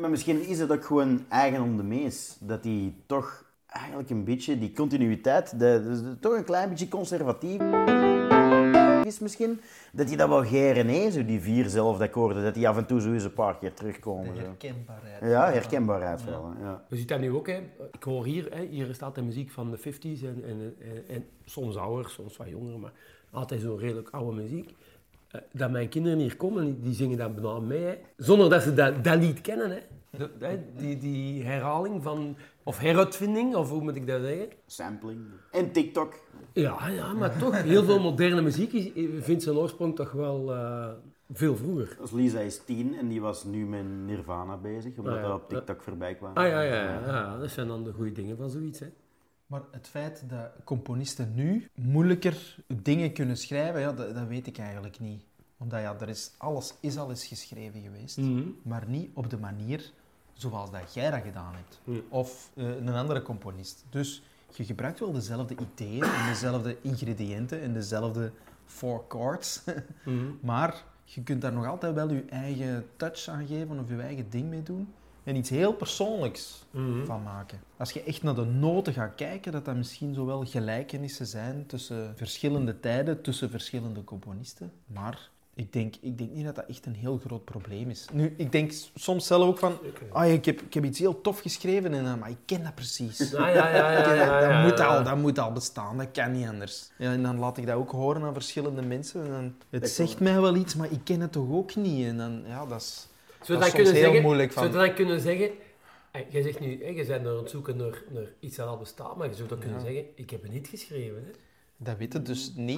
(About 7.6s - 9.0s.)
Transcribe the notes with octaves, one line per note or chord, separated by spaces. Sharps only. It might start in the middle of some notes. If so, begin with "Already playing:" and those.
Already playing: G3 E4
A4
B3
G4
C3 A4
C5
E4 F5
D5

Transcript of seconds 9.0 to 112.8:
is misschien. Dat die dat wel geren, hè, zo die vier zelfde akkoorden, dat die af en toe zo eens een paar keer terugkomen. Zo. Herkenbaarheid. Ja, herkenbaarheid wel. hè, Ja. Je ziet dat nu ook, hè. ik hoor hier, hè, hier staat de muziek van de 50s en, en, en, en soms ouder, soms wat jonger, maar altijd zo redelijk oude muziek. Eh, Dat mijn kinderen hier komen, die- die zingen dat bijna mee, hè. zonder dat ze dat, dat lied kennen. Hè. De- hè, die, die herhaling van, of heruitvinding, of hoe moet ik dat zeggen? Sampling. En TikTok. Ja, ja, maar toch, heel veel moderne muziek is, vindt zijn oorsprong toch wel eh, veel vroeger. Als Lisa is tien en die was nu met Nirvana bezig, omdat Ah, ja. dat op TikTok voorbij kwam. Ah ja, ja, ja, ja, dat zijn dan de goede dingen van zoiets. Hè. Maar het feit dat componisten nu moeilijker dingen kunnen schrijven, ja, dat, dat weet ik eigenlijk niet. Omdat ja, er is, alles is al eens geschreven geweest, maar niet op de manier zoals dat jij dat gedaan hebt. Ja. Of eh, een andere componist. Dus je gebruikt wel dezelfde ideeën en dezelfde ingrediënten en dezelfde four chords, maar je kunt daar nog altijd wel je eigen touch aan geven of je eigen ding mee doen. En iets heel persoonlijks van maken. Als je echt naar de noten gaat kijken, dat dat misschien zowel gelijkenissen zijn tussen verschillende tijden, tussen verschillende componisten. Maar ik denk, ik denk niet dat dat echt een heel groot probleem is. Nu, ik denk soms zelf ook van, ah, ik, heb, ik heb iets heel tof geschreven, en, dan, maar ik ken dat precies. Ah, ja, ja, ja, ja, dat, dat, moet al, dat moet al bestaan, dat kan niet anders. Ja, en dan laat ik dat ook horen aan verschillende mensen. En dan, het Dat zegt mij wel iets, maar ik ken het toch ook niet. En dan, ja, dat is... Dat is soms kunnen heel zeggen, moeilijk van- Zou dan kunnen zeggen, jij zegt nu, hè, je bent naar het zoeken naar, naar iets dat al bestaat, maar je zou dan kunnen zeggen, ik heb het niet geschreven. Hè? Dat weet het dus niet.